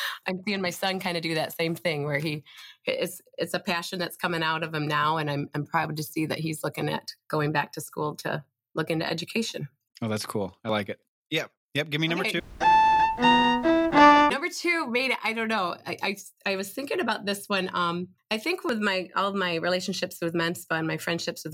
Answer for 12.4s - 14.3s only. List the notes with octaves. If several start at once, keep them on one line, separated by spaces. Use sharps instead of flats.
A5
B3 A#5
E4
D4 D5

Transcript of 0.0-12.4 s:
i'm seeing my son kind of do that same thing where he it's it's a passion that's coming out of him now. And i'm, I'm proud to see that he's looking at going back to school to look into education. Oh that's cool. I like it Yep. Give me number Okay, two.